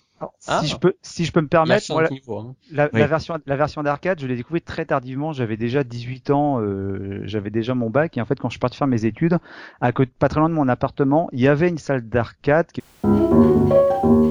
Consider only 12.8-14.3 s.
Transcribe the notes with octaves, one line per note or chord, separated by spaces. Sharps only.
C#2
E4
D#2
F#4
D2
C#5
G5
D#2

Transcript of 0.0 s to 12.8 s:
Alors, Ah. Si je peux, si je peux me permettre, moi, la, hein. la- Oui. la version, la version d'arcade, je l'ai découvert très tardivement. J'avais déjà 18 ans, euh, j'avais déjà mon bac. Et en fait, quand je suis parti faire mes études, à côté, pas très loin de mon appartement, il y avait une salle d'arcade qui